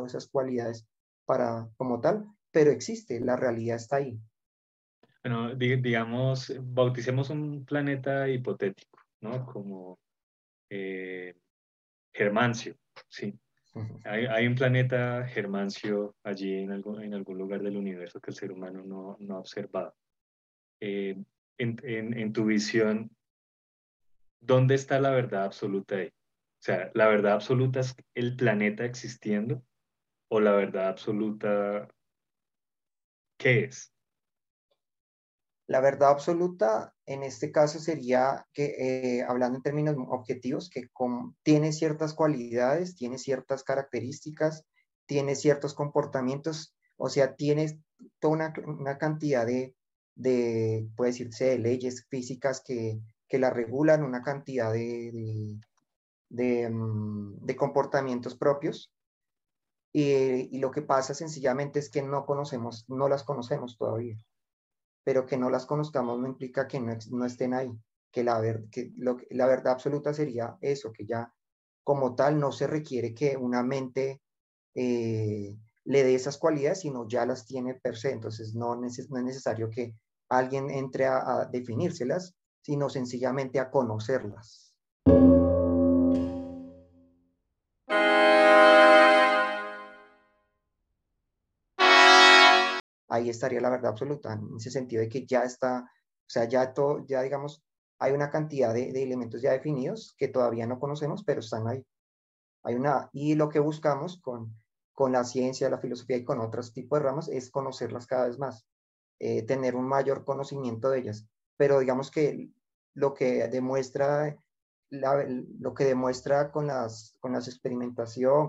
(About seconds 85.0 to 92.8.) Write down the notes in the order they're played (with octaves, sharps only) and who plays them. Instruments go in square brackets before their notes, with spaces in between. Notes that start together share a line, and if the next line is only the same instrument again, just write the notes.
[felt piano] F2 C#5
[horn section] G#3 C4 D#4 E4 C5
[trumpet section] A#3 C#4 E4 F#4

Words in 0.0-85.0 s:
esas cualidades para como tal, pero existe, la realidad está ahí. Bueno, digamos, bauticemos un planeta hipotético, ¿no? Como eh, Germancio, sí. hay, un planeta Germancio allí en algún, en algún lugar del universo que el ser humano no, no ha observado. Eh, en, tu visión, ¿dónde está la verdad absoluta ahí? O sea, ¿la verdad absoluta es el planeta existiendo? ¿O la verdad absoluta qué es? La verdad absoluta en este caso sería que, eh, hablando en términos objetivos, que tiene ciertas cualidades, tiene ciertas características, tiene ciertos comportamientos, o sea, tiene toda una, cantidad de, de, puede decirse, de leyes físicas que, que la regulan, una cantidad de, de, mm, de comportamientos propios. Y, y lo que pasa sencillamente es que no conocemos, no las conocemos todavía pero que no las conozcamos no implica que no, no estén ahí, que, la, ver, que, lo, la verdad absoluta sería eso, que ya como tal no se requiere que una mente eh, le dé esas cualidades, sino ya las tiene per se, entonces no es necesario que alguien entre a, definírselas, sino sencillamente a conocerlas.